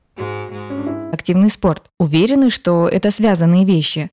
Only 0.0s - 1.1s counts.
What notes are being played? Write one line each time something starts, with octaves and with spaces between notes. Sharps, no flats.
G#2 G#3 F#4
G#2 G#3
C#4
D4
E4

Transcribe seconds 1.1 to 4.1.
активный спорт. Уверены, что это связанные вещи.